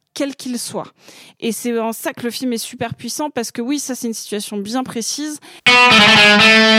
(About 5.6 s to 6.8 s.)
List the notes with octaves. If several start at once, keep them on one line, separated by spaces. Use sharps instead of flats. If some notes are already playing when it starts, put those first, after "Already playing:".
B3
A3
G#3
A3
G#3
A3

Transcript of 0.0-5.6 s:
quel qu'il soit. Et c'est en ça que le film est super puissant parce que oui, ça c'est une situation bien précise,